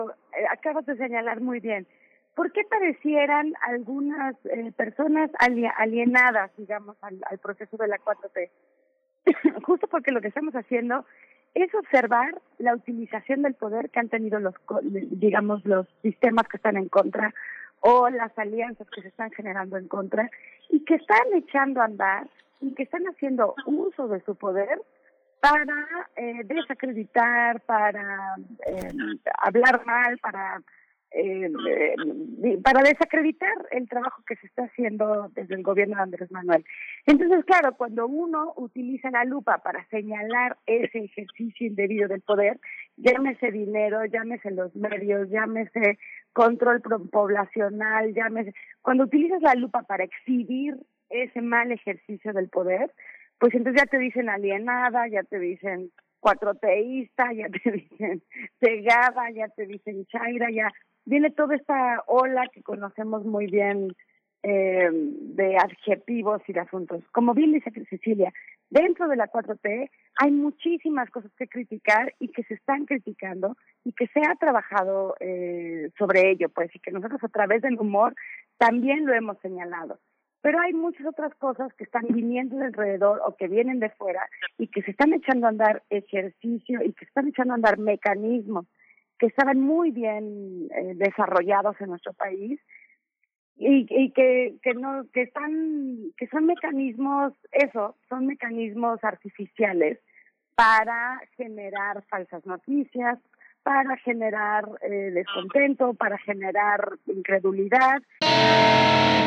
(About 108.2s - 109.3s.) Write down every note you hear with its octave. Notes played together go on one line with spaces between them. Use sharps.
A3 D#4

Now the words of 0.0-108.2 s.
eh, acabas de señalar muy bien. ¿Por qué parecieran algunas eh, personas alienadas, digamos, al, proceso de la 4T? justo porque lo que estamos haciendo es observar la utilización del poder que han tenido los, digamos, los sistemas que están en contra o las alianzas que se están generando en contra y que están echando a andar y que están haciendo uso de su poder para eh, desacreditar, para eh, hablar mal, para eh, para desacreditar el trabajo que se está haciendo desde el gobierno de Andrés Manuel. Entonces, claro, cuando uno utiliza la lupa para señalar ese ejercicio indebido del poder, llámese dinero, llámese los medios, llámese control poblacional, llámese, cuando utilizas la lupa para exhibir ese mal ejercicio del poder, pues entonces ya te dicen alienada, ya te dicen cuatroteísta, ya te dicen cegada, ya te dicen chaira, ya viene toda esta ola que conocemos muy bien eh, de adjetivos y de asuntos. Como bien dice Cecilia, dentro de la 4T hay muchísimas cosas que criticar y que se están criticando y que se ha trabajado eh, sobre ello, pues, y que nosotros a través del humor también lo hemos señalado. Pero hay muchas otras cosas que están viniendo de alrededor o que vienen de fuera y que se están echando a andar ejercicio y que están echando a andar mecanismos que estaban muy bien eh, desarrollados en nuestro país y, y que, que no que están que son mecanismos eso son mecanismos artificiales para generar falsas noticias para generar eh, descontento para generar incredulidad